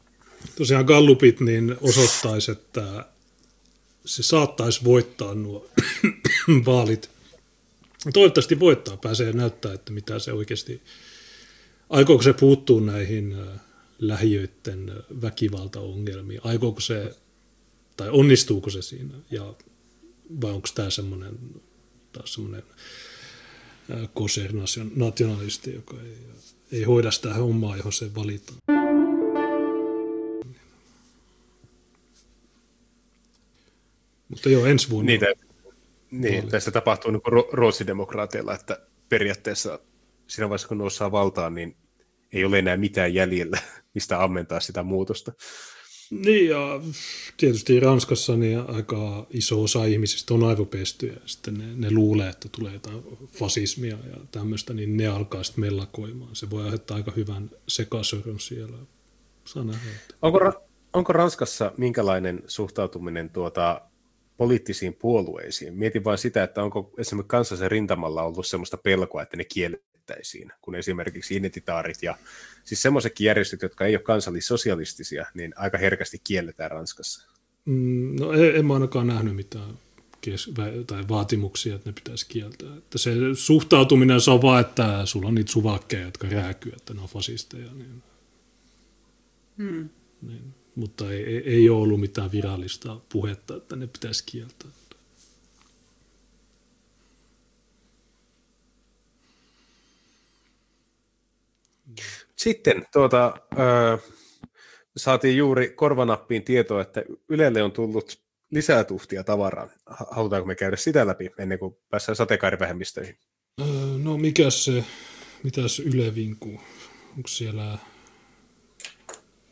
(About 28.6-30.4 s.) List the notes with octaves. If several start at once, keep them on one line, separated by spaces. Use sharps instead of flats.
D4
F4
E4
A4
D4